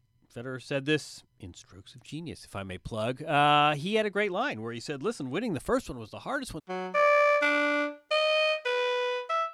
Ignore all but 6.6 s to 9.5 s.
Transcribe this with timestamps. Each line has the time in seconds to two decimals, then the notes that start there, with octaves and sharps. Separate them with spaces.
6.69 F#3
6.94 D5
7.42 D4
8.11 D#5
8.66 B4
9.29 E5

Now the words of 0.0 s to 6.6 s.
Federer said this in Strokes of Genius, if I may plug. Uh, he had a great line where he said, "Listen, winning the first one was the hardest one.